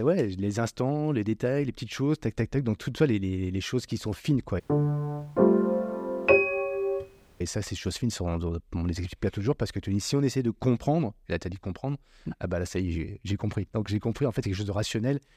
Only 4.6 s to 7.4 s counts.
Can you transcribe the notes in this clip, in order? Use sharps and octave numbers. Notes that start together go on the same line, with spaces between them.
D3
G3 A3 C4 F4
G4 C#5 D#7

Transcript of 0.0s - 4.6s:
Ouais, les instants, les détails, les petites choses, tac, tac, tac. Donc, tout ça, les, les, les choses qui sont fines, quoi.